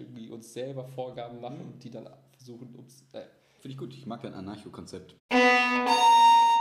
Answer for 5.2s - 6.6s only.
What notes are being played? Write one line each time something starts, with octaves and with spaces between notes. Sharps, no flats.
B3
A#5